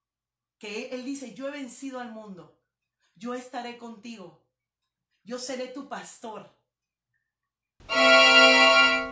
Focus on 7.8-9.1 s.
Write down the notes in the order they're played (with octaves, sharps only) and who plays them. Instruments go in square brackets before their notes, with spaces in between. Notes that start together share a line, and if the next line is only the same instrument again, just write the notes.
[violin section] C4 A#4 E5 C#6 F6 D7